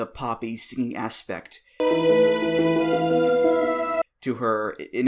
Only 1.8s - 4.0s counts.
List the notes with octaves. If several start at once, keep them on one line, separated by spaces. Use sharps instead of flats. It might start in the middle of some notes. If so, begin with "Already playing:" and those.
Already playing: D#4 B4
E3
A3
A3
E3 B4
E3
E3 F5
E3
B3 F5
B3
E4 E5
E4